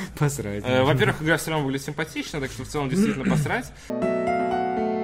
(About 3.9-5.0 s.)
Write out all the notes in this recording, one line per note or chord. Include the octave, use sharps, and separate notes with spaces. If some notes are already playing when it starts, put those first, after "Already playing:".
Already playing: B2 A3 D5 D#5
F#3 E5
F5
B2
F#5
A3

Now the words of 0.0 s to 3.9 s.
Посрать. Э, Во-первых, игра все равно выглядит симпатично, так что в целом действительно посрать.